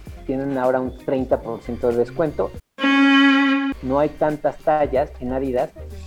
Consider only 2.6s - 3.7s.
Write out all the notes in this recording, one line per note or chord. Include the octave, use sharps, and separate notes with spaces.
C#4